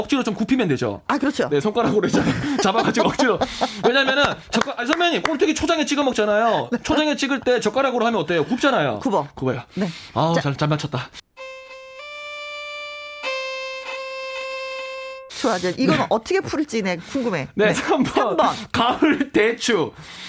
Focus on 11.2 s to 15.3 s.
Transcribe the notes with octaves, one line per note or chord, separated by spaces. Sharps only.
C5
C5
D5
C5
C5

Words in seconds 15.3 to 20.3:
좋아. 이제 이건 어떻게 풀지 네, 궁금해. 네, 3번. 삼 번. 가을 대추.